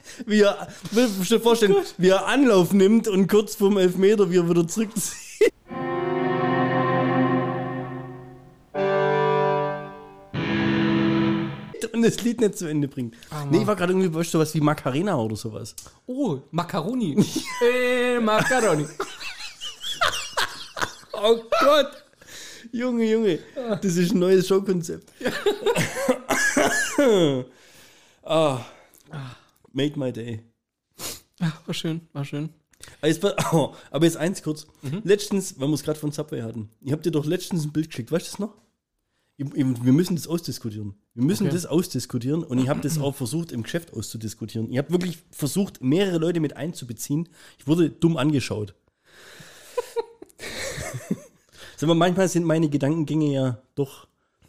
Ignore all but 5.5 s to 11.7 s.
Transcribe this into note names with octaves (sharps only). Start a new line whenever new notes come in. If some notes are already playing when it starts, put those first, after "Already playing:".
C3 D#3 F3 C4 F4 F#4
D3 G3
C#2 E3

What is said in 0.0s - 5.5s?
wie er, willst du dir vorstellen, wie er Anlauf nimmt und kurz vorm Elfmeter, wie er wieder zurückzieht